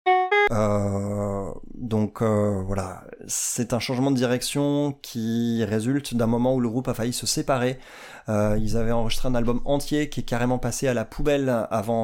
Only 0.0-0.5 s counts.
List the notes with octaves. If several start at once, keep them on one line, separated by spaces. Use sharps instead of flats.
F#4
G#4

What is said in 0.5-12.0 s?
Euh, donc euh, voilà, c'est un changement de direction qui résulte d'un moment où le groupe a failli se séparer. Euh, ils avaient enregistré un album entier qui est carrément passé à la poubelle avant